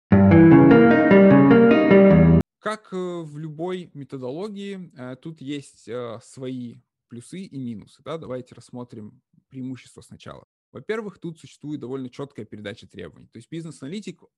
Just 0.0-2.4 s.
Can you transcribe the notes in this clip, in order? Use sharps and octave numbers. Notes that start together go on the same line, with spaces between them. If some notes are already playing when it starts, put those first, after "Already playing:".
G2
E3
C#3
A#3
D#4
G3
C#3
A#3
D#4
G3
E2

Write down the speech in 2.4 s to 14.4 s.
Как э, в любой методологии, э, тут есть э, свои плюсы и минусы. Да? Давайте рассмотрим преимущества сначала. Во-первых, тут существует довольно четкая передача требований. То есть бизнес-аналитик